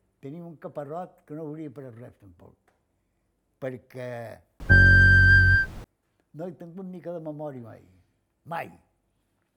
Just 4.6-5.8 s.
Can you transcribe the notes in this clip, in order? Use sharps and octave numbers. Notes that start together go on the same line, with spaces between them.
F#1 G6